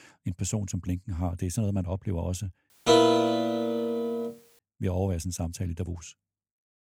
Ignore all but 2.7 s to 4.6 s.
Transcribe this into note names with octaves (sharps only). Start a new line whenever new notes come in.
A#2 B3 E4 F4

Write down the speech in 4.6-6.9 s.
ved at overvære sådan en samtale i Davos.